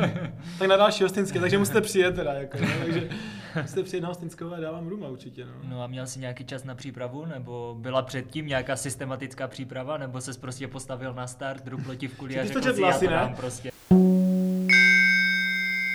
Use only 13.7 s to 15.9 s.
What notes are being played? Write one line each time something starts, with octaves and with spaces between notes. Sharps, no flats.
F#3
G6 C7 C#7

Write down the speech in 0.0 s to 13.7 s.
Tak na další hostinské, takže musíte přijet teda, jako, takže musíte přijet na hostinskou a dávám Ruma určitě, no. No a měl jsi nějaký čas na přípravu, nebo byla předtím nějaká systematická příprava, nebo ses prostě postavil na start, druplo ti v kuli a řekl si, já to ne? dám prostě.